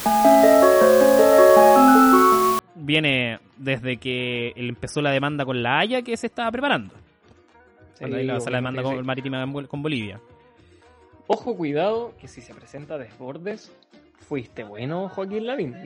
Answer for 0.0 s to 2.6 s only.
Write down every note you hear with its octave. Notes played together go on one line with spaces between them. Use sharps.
A3 G#5
C#4 E5
A4 D#5
F#4 C#5
A3 C5
C#4 C#5
A4 D#5
D#5
F#4 C#5
A3 G#5
C4 E6
F#6
A4 E6
F#4 C#6
A3